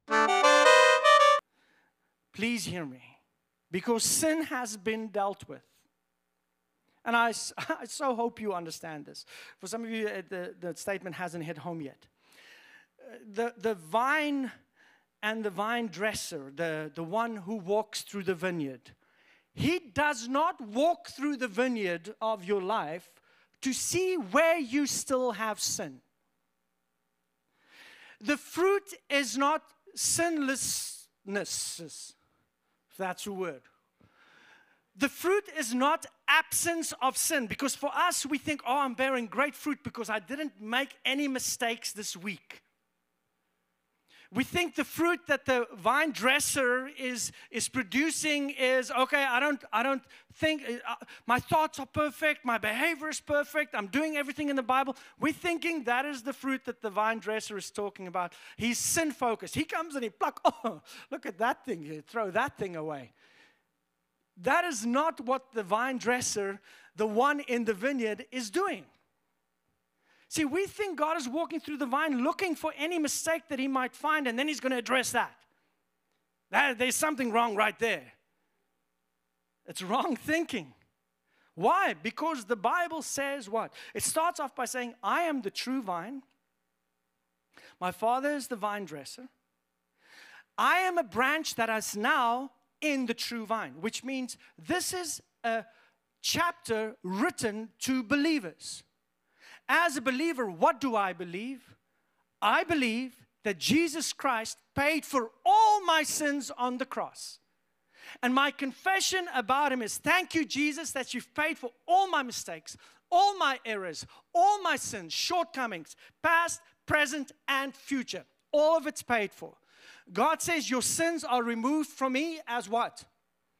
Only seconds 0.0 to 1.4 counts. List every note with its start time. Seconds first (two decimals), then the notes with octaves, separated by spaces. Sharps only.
0.10 A3 D4
0.27 G4 F#5
0.43 D4 C5 D5
0.65 B4 C5 D#5
1.04 D5 D#5
1.19 C#5 D5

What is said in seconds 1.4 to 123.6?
please hear me, because sin has been dealt with. And I, I so hope you understand this. For some of you, uh, the, the statement hasn't hit home yet. Uh, the, the vine and the vine dresser, the, the one who walks through the vineyard, he does not walk through the vineyard of your life to see where you still have sin. The fruit is not sinlessness, if that's a word. The fruit is not absence of sin because for us we think, oh, I'm bearing great fruit because I didn't make any mistakes this week. We think the fruit that the vine dresser is, is producing is okay i don't i don't think uh, my thoughts are perfect my behavior is perfect i'm doing everything in the bible. We're thinking that is the fruit that the vine dresser is talking about. He's sin focused. He comes and he pluck oh look at that thing throw that thing away. That is not what the vine dresser the one in the vineyard is doing See, we think God is walking through the vine looking for any mistake that he might find, and then he's going to address that. that. There's something wrong right there. It's wrong thinking. Why? Because the Bible says what? It starts off by saying, I am the true vine. My father is the vine dresser. I am a branch that is now in the true vine, which means this is a chapter written to believers. As a believer, what do I believe? I believe that Jesus Christ paid for all my sins on the cross. And my confession about him is thank you, Jesus, that you've paid for all my mistakes, all my errors, all my sins, shortcomings, past, present, and future. All of it's paid for. God says, Your sins are removed from me as what?